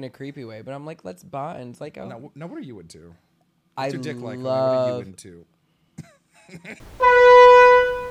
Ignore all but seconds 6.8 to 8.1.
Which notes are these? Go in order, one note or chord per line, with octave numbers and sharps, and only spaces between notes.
B4